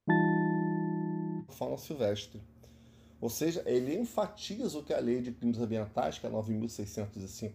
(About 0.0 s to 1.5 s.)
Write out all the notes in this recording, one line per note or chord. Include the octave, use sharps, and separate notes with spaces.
E3 G3 D#4 F4 A5 A6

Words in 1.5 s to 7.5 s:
fauna silvestre ou seja, ele enfatiza o que a lei de crimes ambientais, que é a 9.605